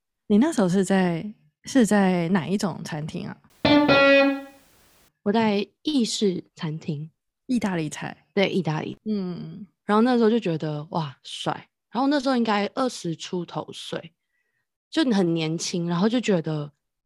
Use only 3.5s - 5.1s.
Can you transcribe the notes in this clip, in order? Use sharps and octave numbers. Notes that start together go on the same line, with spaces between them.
D4
C#4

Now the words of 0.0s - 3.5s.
你那时候是在是在哪一种餐厅啊？